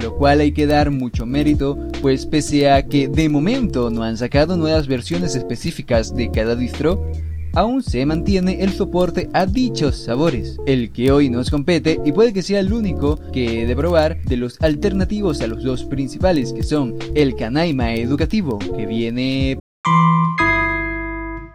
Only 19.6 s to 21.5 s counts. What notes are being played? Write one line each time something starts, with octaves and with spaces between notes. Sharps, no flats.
E3 B5 C6 D6
G1 E4 B5 D#6 G#6 C7